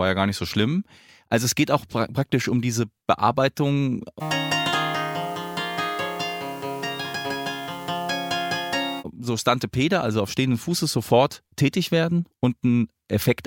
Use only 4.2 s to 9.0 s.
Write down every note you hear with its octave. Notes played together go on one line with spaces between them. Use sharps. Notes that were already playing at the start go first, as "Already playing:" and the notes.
Already playing: D#3 F4
C#4 A#5
F4 A#5
F4
D#3 G#4
D#4
F3
F3
A#3 F4
D#4 G#4
F3 C#5
F4 F5
C#3
C#3
A#3 A#5
F4 G#5
G#5
C#3
G#5
F4 G#5
F3
F3
C#4 G#5
F4 G#5
F3 G#5
C#4 A#5